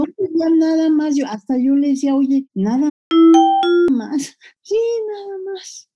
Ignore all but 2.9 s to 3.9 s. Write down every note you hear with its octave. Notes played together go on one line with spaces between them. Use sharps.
E4
G5
F4